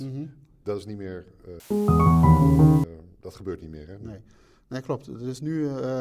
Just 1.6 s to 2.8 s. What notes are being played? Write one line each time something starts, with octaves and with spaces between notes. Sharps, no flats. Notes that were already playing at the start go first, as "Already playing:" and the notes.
G#3
E2 D#6
C#6
E2
D#2 B5
C#3
D#3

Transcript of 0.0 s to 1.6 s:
Mm -hmm. dat is niet meer,